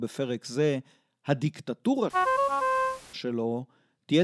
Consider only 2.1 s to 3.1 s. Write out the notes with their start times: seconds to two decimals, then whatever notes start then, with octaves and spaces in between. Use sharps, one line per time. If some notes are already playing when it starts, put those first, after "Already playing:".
2.14 F#4
2.26 C5
2.38 C#5
2.49 C#4
2.61 C5